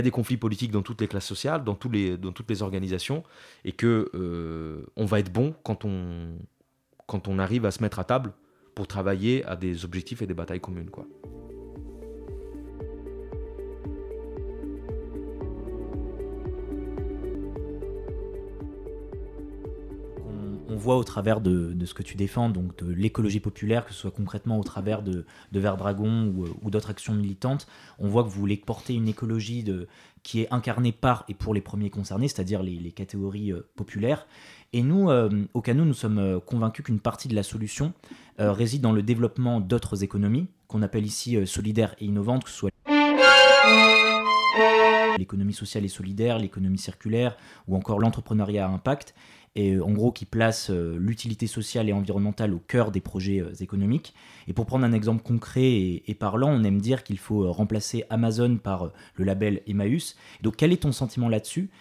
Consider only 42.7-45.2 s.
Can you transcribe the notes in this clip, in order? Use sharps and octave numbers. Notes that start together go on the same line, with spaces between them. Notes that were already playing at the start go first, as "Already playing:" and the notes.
D4
C5 C#5 G#5 F6 G6
A3 D#6 C7
C6
A3 A#5